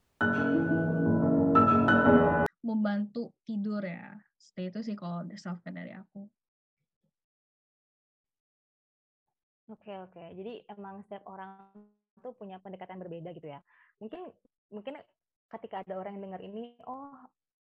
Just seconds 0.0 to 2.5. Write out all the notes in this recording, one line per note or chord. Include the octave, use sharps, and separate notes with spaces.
F#1 F#6
F#2
E3
E3
F#2
F#1
F#2
F#2
F#1 E6
F#1
F#1 F#6
E2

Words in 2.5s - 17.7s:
membantu tidur ya. Stay itu sih kalau self care dari aku. Oke oke, jadi emang setiap orang tuh punya pendekatan berbeda gitu ya. Mungkin mungkin ketika ada orang yang dengar ini, oh